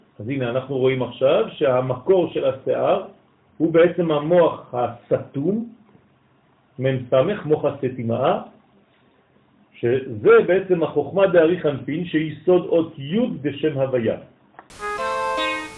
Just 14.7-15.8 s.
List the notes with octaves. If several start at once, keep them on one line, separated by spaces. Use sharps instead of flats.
G#4
A3 C5
D#4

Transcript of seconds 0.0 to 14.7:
אז הנה אנחנו רואים עכשיו שהמקור של השיער הוא בעצם המוח הסתום, מ"ס, מוח הסתימה, שזה בעצם החוכמה דאריך אנפין, שהיא סוד אות י' בשם הוויה.